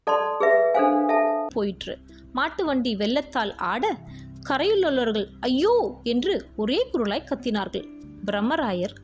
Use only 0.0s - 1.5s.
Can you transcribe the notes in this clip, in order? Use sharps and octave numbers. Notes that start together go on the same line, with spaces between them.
A4 D5 A5 C6
G#4 B4 E5
D4 A4 C5 F5 G#5
A4 E5 A5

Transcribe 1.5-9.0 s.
போயிற்று. மாட்டு வண்டி வெள்ளத்தால் ஆட கரையிலுள்ளவர்கள் ஐயோ! என்று ஒரே குரலாய் கத்தினார்கள். பிரம்மராயர்